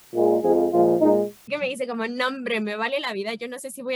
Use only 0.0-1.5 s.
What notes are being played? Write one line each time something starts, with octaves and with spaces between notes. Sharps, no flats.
A#2 G#3
F2 F3 G#3 G#4
A#2 F3 G#3 F4
A#2 G#3 D#4